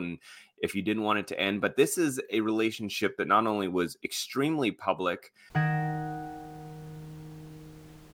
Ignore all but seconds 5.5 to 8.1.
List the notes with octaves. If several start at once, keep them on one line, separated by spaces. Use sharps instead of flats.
D#3 F#5 G5 G#6 A#6 E7